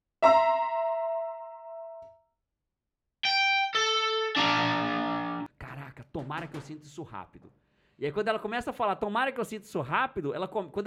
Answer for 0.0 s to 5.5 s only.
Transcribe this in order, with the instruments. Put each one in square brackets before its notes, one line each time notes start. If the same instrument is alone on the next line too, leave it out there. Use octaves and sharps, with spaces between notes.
[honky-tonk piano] E5 A#5 C6 E6
[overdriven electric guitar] G5
A4
A#3 D4